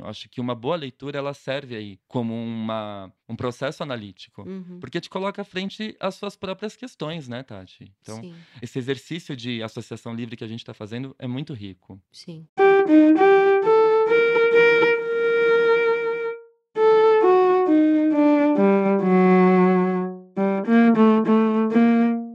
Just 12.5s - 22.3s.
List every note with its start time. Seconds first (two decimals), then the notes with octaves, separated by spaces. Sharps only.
12.59 G4
12.88 D#4
13.18 G4
13.64 A4
14.08 A#4
14.54 A#4
14.98 A#4
16.78 A4
17.22 F#4
17.68 D#4
18.13 D4
18.57 G3
19.02 F#3
20.37 G3
20.67 A#3
20.97 A3
21.27 A3
21.72 A#3